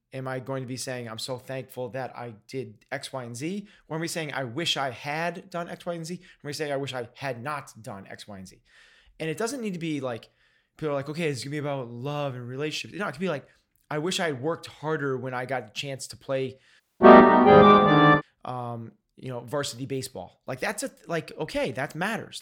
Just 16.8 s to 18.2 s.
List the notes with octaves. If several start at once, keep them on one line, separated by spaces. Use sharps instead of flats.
G3 A3 B3 D#4 F#4 G4
B3
D#2 G#2 G3 G#4 G5
G#3 D6
D3 D#3 D5 D6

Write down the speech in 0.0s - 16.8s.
Am I going to be saying, I'm so thankful that I did X, Y, and Z? Or am I saying, I wish I had done X, Y, and Z? Or am I saying, I wish I had not done X, Y, and Z? And it doesn't need to be like, people are like, okay, it's gonna be about love and relationships. No, it could be like, I wish I had worked harder when I got a chance to play